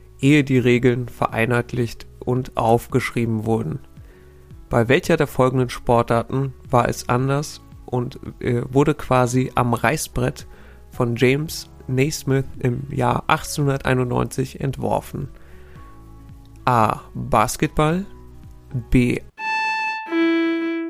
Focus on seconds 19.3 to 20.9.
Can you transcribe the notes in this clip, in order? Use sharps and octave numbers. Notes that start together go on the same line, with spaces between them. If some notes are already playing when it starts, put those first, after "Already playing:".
A5
E4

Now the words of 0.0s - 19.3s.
ehe die Regeln vereinheitlicht und aufgeschrieben wurden. Bei welcher der folgenden Sportarten war es anders und äh, wurde quasi am Reißbrett von James Naismith im Jahr 1891 entworfen? A. Basketball, B.